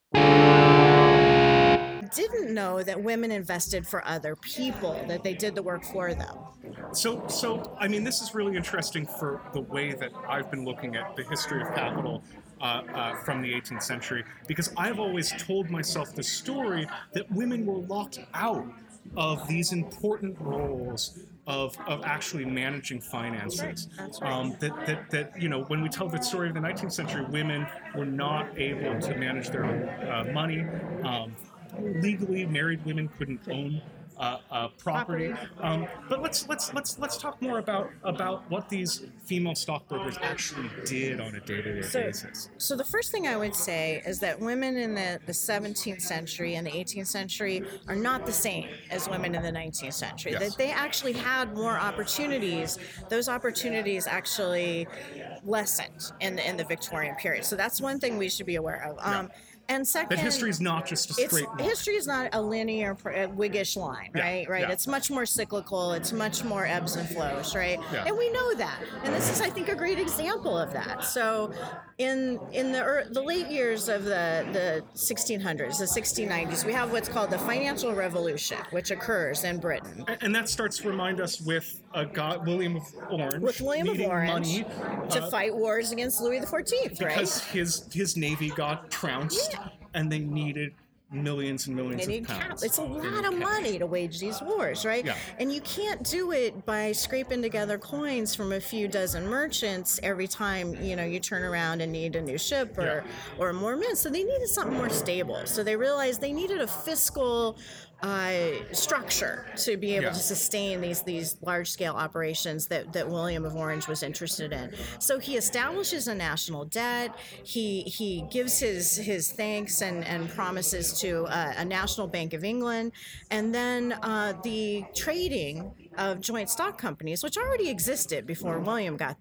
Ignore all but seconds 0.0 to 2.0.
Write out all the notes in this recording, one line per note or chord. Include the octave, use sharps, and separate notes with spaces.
D3 F4 G#4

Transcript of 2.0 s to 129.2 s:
didn't know that women invested for other people that they did the work for them So, so I mean, this is really interesting for the way that I've been looking at the history of capital uh, uh, from the 18th century, because I've always told myself the story that women were locked out of these important roles of, of actually managing finances. Um, that, that, that, you know, when we tell the story of the 19th century, women were not able to manage their own uh, money. Um, legally, married women couldn't own uh, uh, property. Um, but let's let's let's let's talk more about about what these female stockbrokers actually did on a day-to-day So- basis. So the first thing I would say is that women in the, the 17th century and the 18th century are not the same as women in the 19th century. Yes. That they actually had more opportunities. Those opportunities actually lessened in the in the Victorian period. So that's one thing we should be aware of. Um, and second, That history is not just a straight line. history is not a linear uh, Whiggish line, Yeah, right? Right. yeah. It's much more cyclical. It's much more ebbs and flows, right? Yeah. And we know that. And this is, I think, a great example of that. So, in in the ear the late years of the the 1600s, the 1690s, we have what's called the financial revolution, which occurs in Britain. And- and that starts to remind us with a guy, William of Orange, With William of needing Orange money to uh, fight wars against Louis XIV, right? because his his navy got trounced. And they needed millions and millions They of cap. It's a lot of cash. money to wage these wars, right? Yeah. And you can't do it by scraping together coins from a few dozen merchants every time you know you turn around and need a new ship or or more men. So they needed something more stable. So they realized they needed a fiscal uh, structure to be able Yeah. to sustain these these large scale operations that, that William of Orange was interested in. So he establishes a national debt. He he gives his his thanks and, and promises to uh, a national bank of England, and then uh, the trading of joint stock companies, which already existed before William got